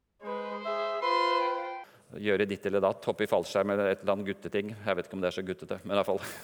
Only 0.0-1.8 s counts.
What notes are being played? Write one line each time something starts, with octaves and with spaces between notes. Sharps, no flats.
G#3 B4 C5
G#4 E5
F4 B4 C5 C6
G5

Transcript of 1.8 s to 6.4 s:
gjøre ditt eller datt, hoppe i fallskjerm eller et eller annet gutteting. Jeg vet ikke om det er så guttete, men i hvert fall.